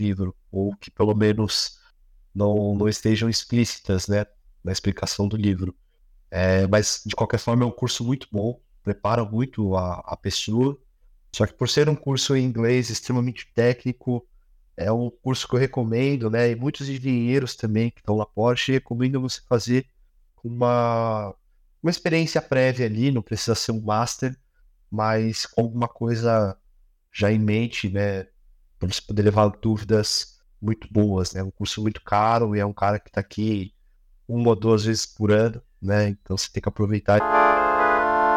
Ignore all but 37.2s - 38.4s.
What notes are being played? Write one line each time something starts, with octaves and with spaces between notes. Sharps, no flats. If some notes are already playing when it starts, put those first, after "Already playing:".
Already playing: A3 D4 F4 G#4
D5
C5
B4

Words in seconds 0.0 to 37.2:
livro, ou que pelo menos não, não estejam explícitas, né, na explicação do livro. É, mas, de qualquer forma, é um curso muito bom, prepara muito a, a pessoa. Só que por ser um curso em inglês extremamente técnico, é um curso que eu recomendo, né? E muitos engenheiros também que estão na Porsche recomendam você fazer uma, uma experiência prévia ali, não precisa ser um master, mas alguma coisa já em mente, né? Para você poder levar dúvidas muito boas, né? Um curso muito caro e é um cara que está aqui uma ou duas vezes por ano, né? Então você tem que aproveitar